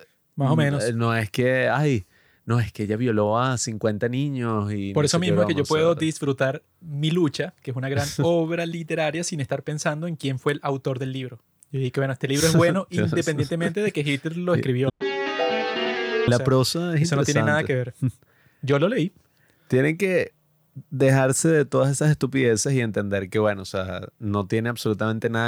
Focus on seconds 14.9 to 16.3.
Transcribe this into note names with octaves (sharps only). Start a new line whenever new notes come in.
C#4 G4
D#4
B4 E5 G5
A3
A#3 F#4
B3
A#3
A4